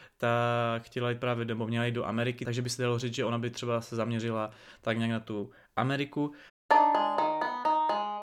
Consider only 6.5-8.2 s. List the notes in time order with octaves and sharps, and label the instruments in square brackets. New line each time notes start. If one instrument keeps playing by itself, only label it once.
[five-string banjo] D4 D#4 D5
G#3
D#3
B3
D#4
G#3